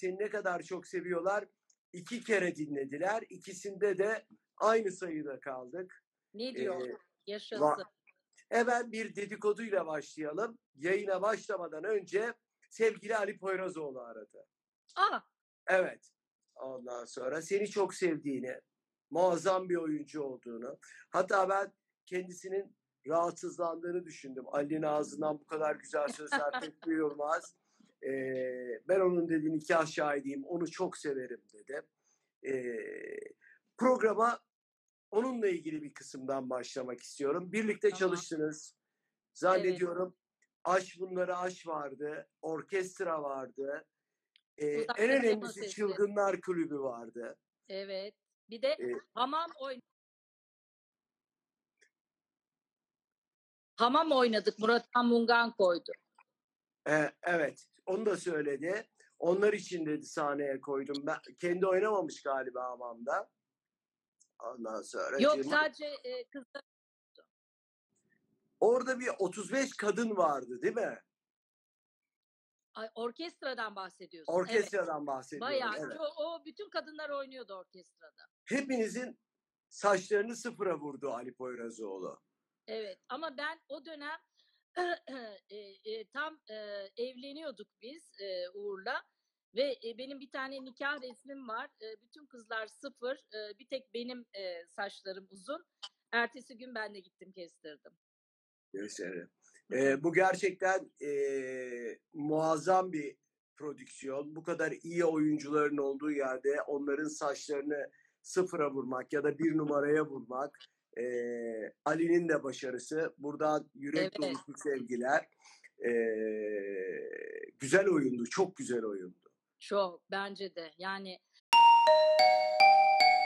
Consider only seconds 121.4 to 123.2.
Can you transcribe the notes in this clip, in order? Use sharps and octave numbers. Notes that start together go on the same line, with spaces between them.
A#5
D#5
F#5
G5
F#5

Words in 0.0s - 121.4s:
seni ne kadar çok seviyorlar. İki kere dinlediler. İkisinde de aynı sayıda kaldık. Ne diyor? Ee, Yaşasın. Hemen bir dedikoduyla başlayalım. Yayına başlamadan önce sevgili Ali Poyrazoğlu aradı. Aa, Evet. Ondan sonra seni çok sevdiğini, muazzam bir oyuncu olduğunu. Hatta ben kendisinin rahatsızlandığını düşündüm. Ali'nin ağzından bu kadar güzel sözler pek duyulmaz. Ee, ben onun dedi nikah şahidiyim, onu çok severim dedi. Ee, programa onunla ilgili bir kısımdan başlamak istiyorum. Birlikte Tamam. çalıştınız. Zannediyorum aş bunları aş vardı, orkestra vardı. Ee, Uzak en önemlisi Sesleri. Çılgınlar Kulübü vardı. evet. Bir de Ee, hamam oyn Hamam oynadık. Murat Mungan koydu. e, evet, onu da söyledi. Onlar için dedi sahneye koydum. Ben, kendi oynamamış galiba hamamda. Ondan sonra Yok şimdi- sadece e, kızlar orada bir 35 kadın vardı değil mi? Ay, orkestradan bahsediyorsun. Evet. Orkestradan bahsediyorum. Bayağı. evet. O, o bütün kadınlar oynuyordu orkestrada. Hepinizin saçlarını sıfıra vurdu Ali Poyrazoğlu. Evet ama ben o dönem e, e, tam e, evleniyorduk biz e, Uğur'la ve e, benim bir tane nikah resmim var. E, bütün kızlar sıfır, e, bir tek benim e, saçlarım uzun. Ertesi gün ben de gittim kestirdim. Gösterelim. Ee, bu gerçekten e, muazzam bir prodüksiyon. Bu kadar iyi oyuncuların olduğu yerde onların saçlarını sıfıra vurmak ya da bir numaraya vurmak e, Ali'nin de başarısı. Buradan yürek Evet. dolusu sevgiler. E, güzel oyundu, çok güzel oyundu. Çok bence de. Yani